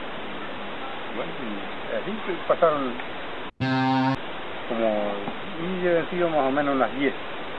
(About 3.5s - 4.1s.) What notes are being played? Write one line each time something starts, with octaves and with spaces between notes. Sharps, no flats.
C3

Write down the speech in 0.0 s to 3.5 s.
Bueno y así pasaron